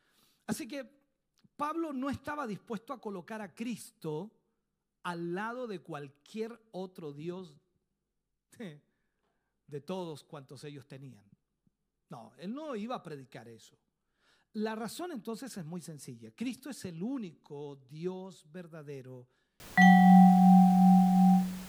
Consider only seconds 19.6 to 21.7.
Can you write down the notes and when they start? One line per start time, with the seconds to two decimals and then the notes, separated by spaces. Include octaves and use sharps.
19.77 F#3 G5